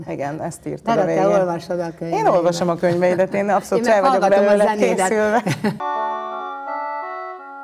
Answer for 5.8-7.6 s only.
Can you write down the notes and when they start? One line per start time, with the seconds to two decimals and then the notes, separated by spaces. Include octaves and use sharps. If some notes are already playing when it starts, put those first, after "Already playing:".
Already playing: D4 F#4 D6
5.95 A3
6.31 C#4
6.66 D4 E5
7.02 F#4
7.38 C#4